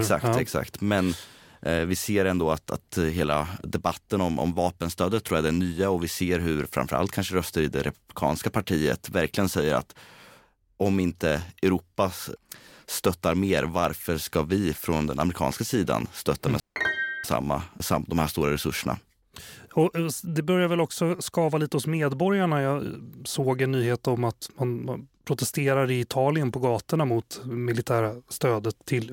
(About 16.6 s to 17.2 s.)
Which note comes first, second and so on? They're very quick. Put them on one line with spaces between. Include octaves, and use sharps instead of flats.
C7 A#6 G6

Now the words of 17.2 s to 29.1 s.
samma, sam, de här stora resurserna? Och eh, det börjar väl också skava lite hos medborgarna. Jag såg en nyhet om att man protesterar i Italien på gatorna mot militära stödet till